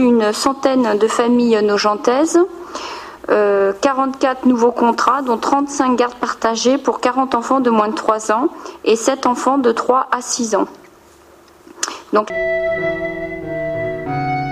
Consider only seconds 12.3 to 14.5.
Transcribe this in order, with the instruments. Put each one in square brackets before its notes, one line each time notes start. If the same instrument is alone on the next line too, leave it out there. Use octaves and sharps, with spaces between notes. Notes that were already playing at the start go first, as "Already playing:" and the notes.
Already playing: [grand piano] F#3 [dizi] E5
[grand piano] F#3
E3
[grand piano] D#3 [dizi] E5
[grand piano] B2
[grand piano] C#3 [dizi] F#5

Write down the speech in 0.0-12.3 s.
une centaine de familles nogentaises, euh, 44 nouveaux contrats, dont 35 gardes partagées pour 40 enfants de moins de 3 ans et 7 enfants de 3 à 6 ans. Donc